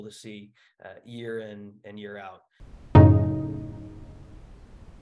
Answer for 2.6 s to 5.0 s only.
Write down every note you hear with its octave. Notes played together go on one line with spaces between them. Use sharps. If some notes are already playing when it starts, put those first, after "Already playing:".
F#2 A2 C#3 D#4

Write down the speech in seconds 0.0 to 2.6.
to see uh, year in and year out.